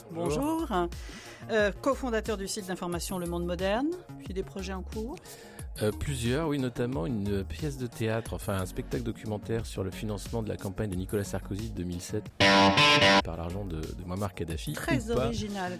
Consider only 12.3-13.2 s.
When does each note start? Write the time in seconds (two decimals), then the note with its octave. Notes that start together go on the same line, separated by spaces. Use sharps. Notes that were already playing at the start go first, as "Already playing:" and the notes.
12.41 G2
12.78 D3
13.02 G2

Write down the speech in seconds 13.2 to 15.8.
par l'argent de, de Muammar Kadhafi. Très original